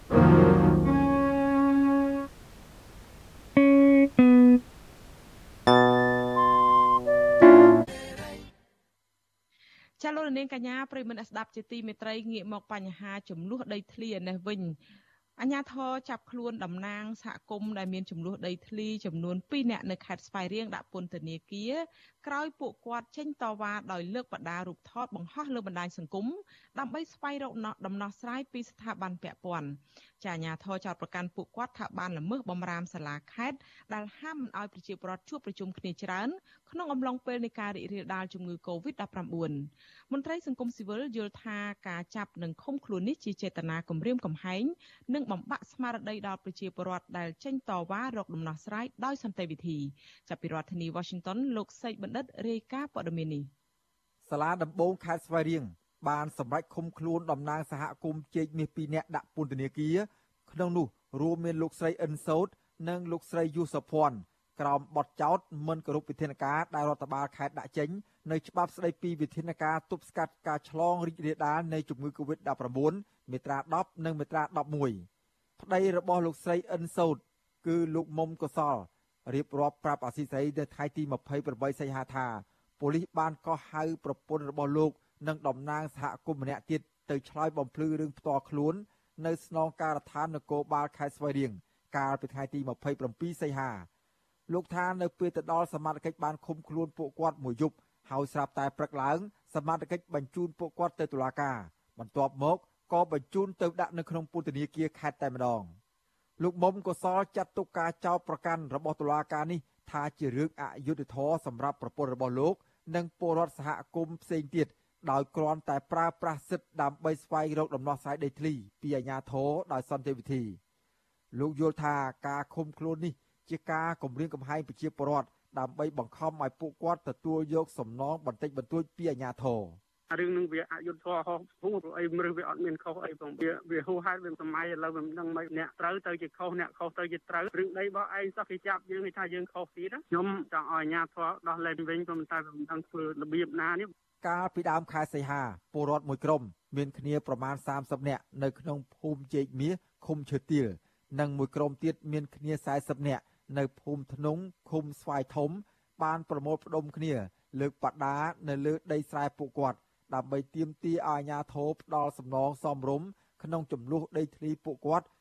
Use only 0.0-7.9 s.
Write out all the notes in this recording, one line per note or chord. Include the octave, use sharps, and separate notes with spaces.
C2 F2 D#3 F3 F#3 A#3
C#4
C#4
B3
B2 A6
C6
D5
A#2 C#4 D4 E4 F4